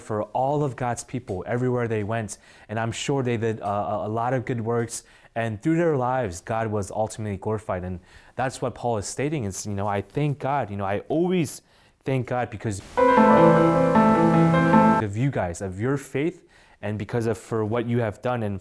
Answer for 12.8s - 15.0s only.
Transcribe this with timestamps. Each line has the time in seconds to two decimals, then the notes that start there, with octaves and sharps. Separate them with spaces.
12.97 C4 B4
13.08 C5
13.17 A3 B4
13.30 D5
13.37 E3 C5
13.56 E3
13.75 C4
13.95 A3
14.15 E3
14.34 E3
14.54 C4 C5
14.73 A3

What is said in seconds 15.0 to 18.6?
of you guys, of your faith, and because of for what you have done and